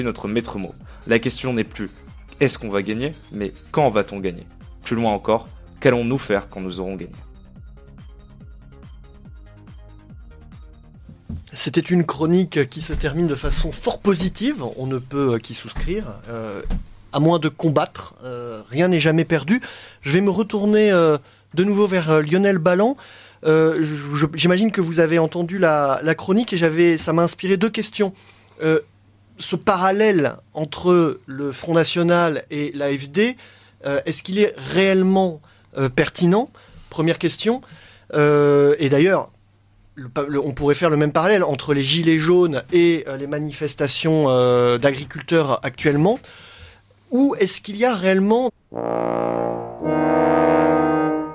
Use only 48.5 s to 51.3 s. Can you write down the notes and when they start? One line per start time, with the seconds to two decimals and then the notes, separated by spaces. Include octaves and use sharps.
48.74 A#1
49.81 E2 D#3 D#4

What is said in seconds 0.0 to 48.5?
notre maître mot. La question n'est plus est-ce qu'on va gagner, mais quand va-t-on gagner? Plus loin encore, qu'allons-nous faire quand nous aurons gagné? C'était une chronique qui se termine de façon fort positive, on ne peut qu'y souscrire. Euh, à moins de combattre, euh, rien n'est jamais perdu. Je vais me retourner euh, de nouveau vers Lionel Ballan. J'imagine que vous avez entendu la, chronique et j'avais, ça m'a inspiré deux questions. ce parallèle entre le Front National et l'AFD, est-ce qu'il est réellement pertinent? Première question. et d'ailleurs, on pourrait faire le même parallèle entre les gilets jaunes et euh, les manifestations euh, d'agriculteurs actuellement. Ou est-ce qu'il y a réellement